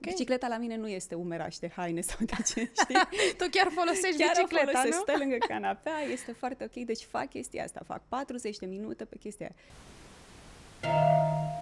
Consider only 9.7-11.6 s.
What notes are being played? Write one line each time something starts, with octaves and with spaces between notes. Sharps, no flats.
D#3 E5 F5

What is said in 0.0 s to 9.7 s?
Bicicleta la mine nu este umeraș de haine sau de ce, știi? tu chiar folosești chiar bicicleta, folosesc, nu? stă lângă canapea, este foarte ok, deci fac chestia asta, fac 40 de minute pe chestia aia.